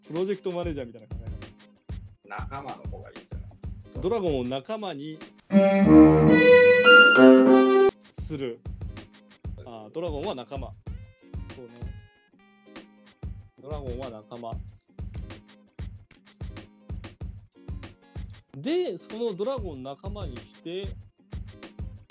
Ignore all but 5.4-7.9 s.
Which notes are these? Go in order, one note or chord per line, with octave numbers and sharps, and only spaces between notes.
G3
D#2
B4
F6
C3
G4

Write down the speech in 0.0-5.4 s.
プロジェクトマネージャーみたいな考え仲間の方がいいドラゴンを仲間に